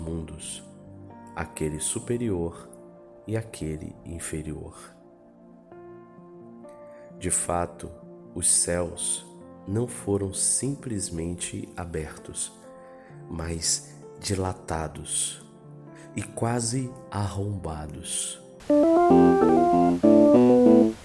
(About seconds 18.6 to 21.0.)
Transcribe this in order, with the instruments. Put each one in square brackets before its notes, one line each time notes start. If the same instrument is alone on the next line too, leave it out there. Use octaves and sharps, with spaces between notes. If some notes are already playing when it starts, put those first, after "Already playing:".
[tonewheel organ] D4
E4
F4
[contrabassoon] F2 [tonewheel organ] G4
[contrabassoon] E2 [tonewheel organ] A4
[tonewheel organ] G4
F4
[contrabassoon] F2
[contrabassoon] A2 [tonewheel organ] D4
[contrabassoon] B2
[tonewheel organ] B3
[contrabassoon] A2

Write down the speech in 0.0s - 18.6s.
mundos, aquele superior e aquele inferior. De fato, os céus não foram simplesmente abertos, mas dilatados e quase arrombados,